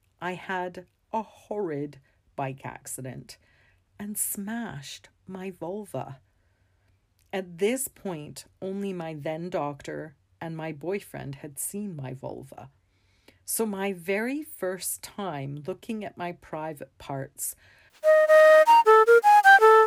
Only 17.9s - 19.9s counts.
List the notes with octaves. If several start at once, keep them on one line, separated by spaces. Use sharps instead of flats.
D#5
D#5
A#5
A4
A#4
G#5
G5
A4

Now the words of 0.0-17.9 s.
I had a horrid bike accident and smashed my vulva. At this point, only my then doctor and my boyfriend had seen my vulva. So, my very first time looking at my private parts